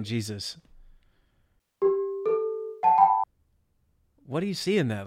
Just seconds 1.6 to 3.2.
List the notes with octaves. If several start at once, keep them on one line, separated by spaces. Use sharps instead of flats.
G4
A4
F#5 A5
G5 B5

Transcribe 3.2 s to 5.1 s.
What do you see in that?